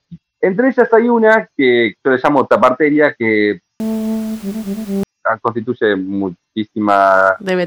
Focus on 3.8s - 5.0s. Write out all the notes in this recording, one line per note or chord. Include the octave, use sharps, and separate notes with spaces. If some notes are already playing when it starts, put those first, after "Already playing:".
Already playing: A3
G3
A3
G3
A3
G3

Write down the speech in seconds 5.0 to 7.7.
Ah, constituye muchísima... Debe